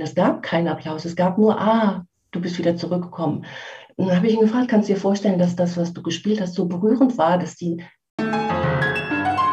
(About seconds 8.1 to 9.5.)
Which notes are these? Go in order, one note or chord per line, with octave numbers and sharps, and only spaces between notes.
A3
G#5
F2
F#1
G#6
E7
G2
F#5
C6